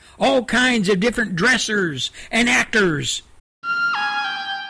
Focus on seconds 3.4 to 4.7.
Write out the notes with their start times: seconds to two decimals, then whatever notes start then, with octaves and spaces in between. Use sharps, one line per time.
3.65 F6
3.95 G#5
4.25 G5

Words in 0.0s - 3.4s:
all kinds of different dressers and actors